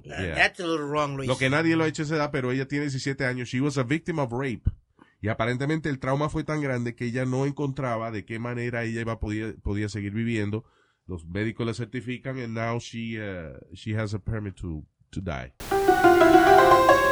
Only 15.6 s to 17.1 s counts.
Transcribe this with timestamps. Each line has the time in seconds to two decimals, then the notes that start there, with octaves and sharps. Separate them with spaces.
15.71 G4
15.88 F#4
16.04 F4
16.20 E4
16.33 F#4
16.47 G4
16.58 C5
16.71 C5
16.89 C#5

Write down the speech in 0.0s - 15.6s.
yeah. That's a little wrong, Luis. Lo que nadie lo ha hecho a esa edad, pero ella tiene 17 años. She was a victim of rape. Y aparentemente el trauma fue tan grande que ella no encontraba de qué manera ella iba podía, podía seguir viviendo. Los médicos le certifican and now she, uh, she has a permit to, to die.